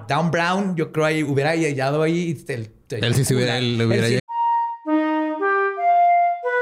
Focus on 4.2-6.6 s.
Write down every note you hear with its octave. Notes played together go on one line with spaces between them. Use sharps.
A#5
D#4
G4
F5
B4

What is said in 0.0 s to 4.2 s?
Dan Brown, yo creo ahí hubiera hallado ahí. el- el- Él sí se hubiera- él hubiera sí.